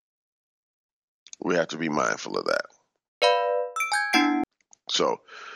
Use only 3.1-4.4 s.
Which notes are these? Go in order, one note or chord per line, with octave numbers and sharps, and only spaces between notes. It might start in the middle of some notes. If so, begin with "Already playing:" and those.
B4 D5 F5 B5
E6 D7
G#5 G6 G#6
B3 D4 E4 F#5 C7 D7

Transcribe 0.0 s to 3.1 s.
We have to be mindful of that.